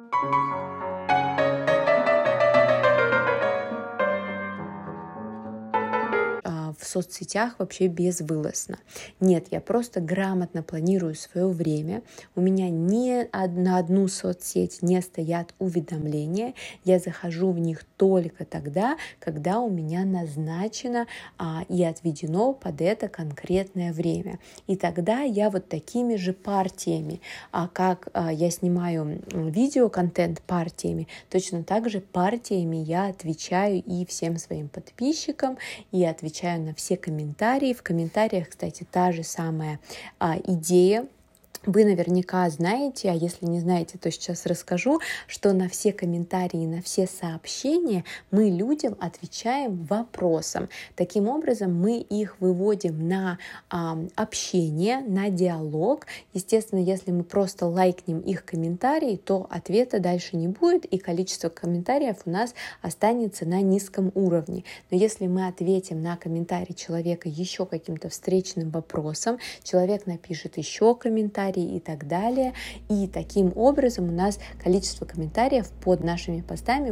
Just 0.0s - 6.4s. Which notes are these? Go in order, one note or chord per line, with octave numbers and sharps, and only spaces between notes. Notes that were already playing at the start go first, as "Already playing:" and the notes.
Already playing: A#3
B5 C#6
C#3
B5 C#6
F#2
F#2
C#3 F#5 G#5
C#3 C#5 D#5
E2 C#5 D#5
D5 E5
B3
D5 E5
B2 C#5 D#5
D5 E5
B2 D5 E5
C#5 D#5
F#2 C5 D5
A#4 C5
A#3 A#4 C5
B4 C#5
G#2 C#5 D#5
A#3
G2 C5 D5
G2
E2
E2
A2
A2
A2 A4 B4
A4 B4
A#3
G#4 A#4